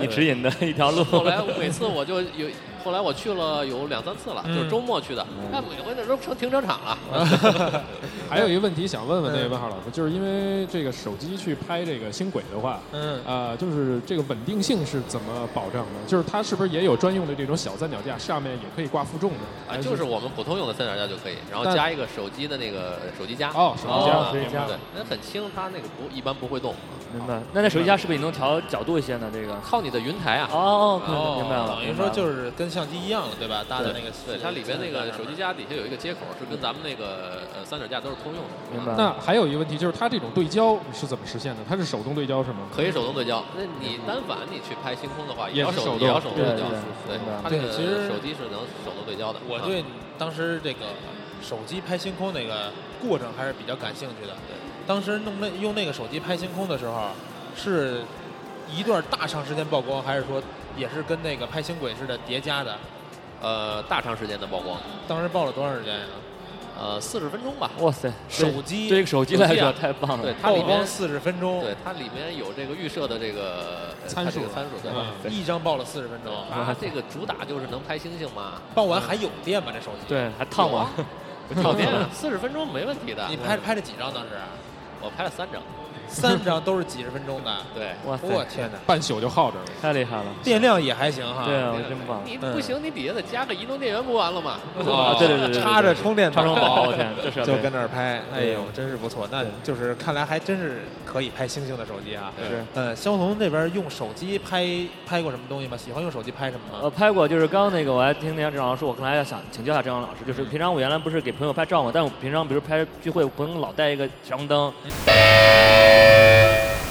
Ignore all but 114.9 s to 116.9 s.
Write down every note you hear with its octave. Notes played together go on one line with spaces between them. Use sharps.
C#5 E5